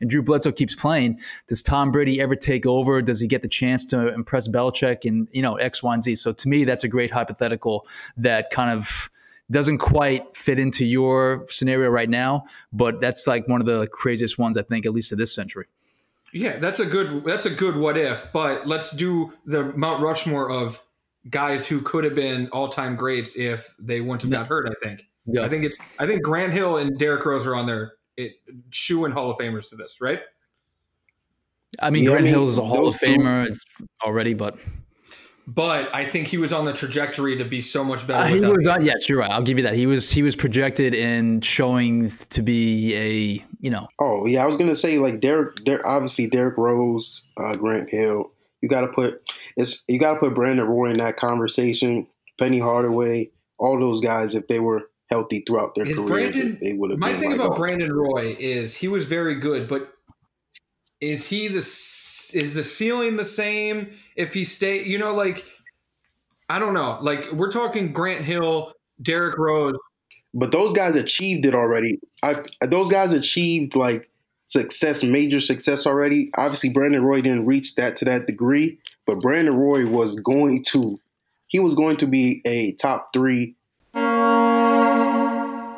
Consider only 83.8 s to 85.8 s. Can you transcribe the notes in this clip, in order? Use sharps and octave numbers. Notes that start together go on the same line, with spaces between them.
A#3 C#4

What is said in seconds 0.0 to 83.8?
and Drew Bledsoe keeps playing, does Tom Brady ever take over? Does he get the chance to impress Belichick and you know X, Y, and Z? So to me, that's a great hypothetical that kind of doesn't quite fit into your scenario right now, but that's like one of the craziest ones I think, at least of this century. Yeah, that's a good that's a good what if, but let's do the Mount Rushmore of guys who could have been all time greats if they wouldn't have got hurt. I think. Yeah. I think it's I think Grant Hill and Derrick Rose are on there it shoe in Hall of Famers to this, right? I mean, Yeah, I Grant mean, Hill is a Hall of those two- Famer it's already, but But I think he was on the trajectory to be so much better. uh, he was. Uh, yes, you're right. I'll give you that. He was. He was projected and showing to be a you know Oh yeah, I was gonna say like Derrick. Derrick obviously Derrick Rose, uh, Grant Hill. You got to put it's you got to put Brandon Roy in that conversation. Penny Hardaway, all those guys, if they were healthy throughout their Is careers, Brandon- they would have. My thing like, about oh. Brandon Roy is he was very good, but is he the is the ceiling the same if he stay? You know, like I don't know. Like we're talking Grant Hill, Derrick Rose. But those guys achieved it already. I, those guys achieved like success, major success already. Obviously, Brandon Roy didn't reach that to that degree, but Brandon Roy was going to. He was going to be a top three